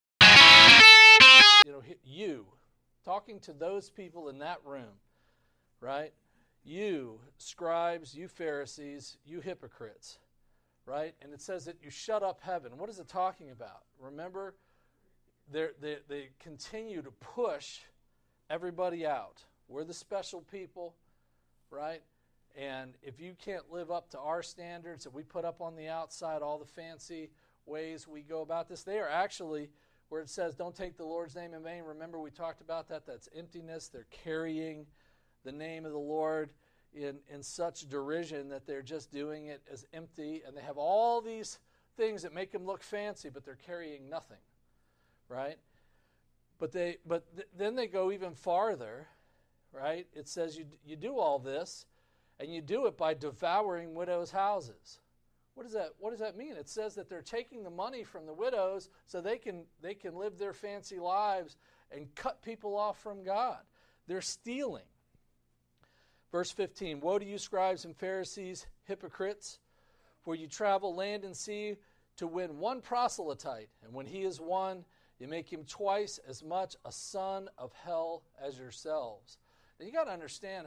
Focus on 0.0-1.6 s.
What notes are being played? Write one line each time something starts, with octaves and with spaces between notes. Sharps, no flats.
F#3 G#3
C#4 E4
A#3 C#4
A4
C4
G#4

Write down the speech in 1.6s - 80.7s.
you know, you, talking to those people in that room, right? You, scribes, you Pharisees, you hypocrites, right? And it says that you shut up heaven. What is it talking about? Remember, they, they continue to push everybody out we're the special people, right? And if you can't live up to our standards that we put up on the outside, all the fancy ways we go about this, they are actually where it says, don't take the Lord's name in vain. Remember, we talked about that. That's emptiness. They're carrying the name of the Lord in, in such derision that they're just doing it as empty. And they have all these things that make them look fancy, but they're carrying nothing, right? But, they, but th- then they go even farther right? It says you, you do all this, and you do it by devouring widows' houses. What does that what does that mean? It says that they're taking the money from the widows so they can they can live their fancy lives and cut people off from God. They're stealing. Verse 15 Woe to you, scribes and Pharisees, hypocrites, for you travel land and sea to win one proselyte, and when he is won, you make him twice as much a son of hell as yourselves Now you got to understand